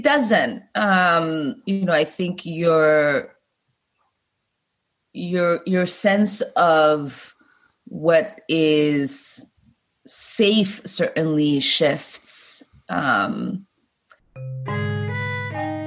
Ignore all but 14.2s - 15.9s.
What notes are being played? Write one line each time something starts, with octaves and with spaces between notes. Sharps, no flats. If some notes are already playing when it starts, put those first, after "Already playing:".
C3
G#2 D3 G#3 G#4
B4
D#4 G5 G#5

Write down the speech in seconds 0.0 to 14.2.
doesn't. Um, you know, I think your your your sense of what is safe certainly shifts, um,